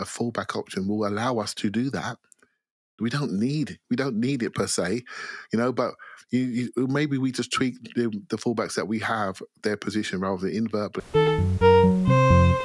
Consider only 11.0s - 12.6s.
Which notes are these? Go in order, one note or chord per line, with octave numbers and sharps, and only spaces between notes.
D#3 A4
F#2
F#2 A#4
F#3
C3 C5
F2